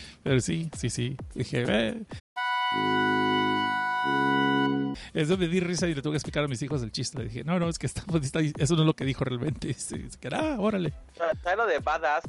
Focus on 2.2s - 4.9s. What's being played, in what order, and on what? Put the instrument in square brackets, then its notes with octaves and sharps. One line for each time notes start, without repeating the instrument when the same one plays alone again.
[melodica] F#5 B5
[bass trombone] G#1
C#2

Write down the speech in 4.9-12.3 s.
eso me di risa y le tuve que explicar a mis hijos el chiste. Le dije, no, no, es que está, está- eso no es lo que dijo realmente. Se queda, ah, órale. ¿Sabes lo de badass?